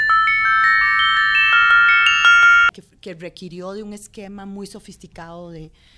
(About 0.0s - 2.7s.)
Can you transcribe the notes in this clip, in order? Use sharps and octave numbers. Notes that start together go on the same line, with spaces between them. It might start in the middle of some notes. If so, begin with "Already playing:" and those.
Already playing: A6
E6
C#7
G6
A#6
D6
G7
A6
E7
F6
F6
C#7
F7
F6
F6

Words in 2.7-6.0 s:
Que, que requirió de un esquema muy sofisticado de,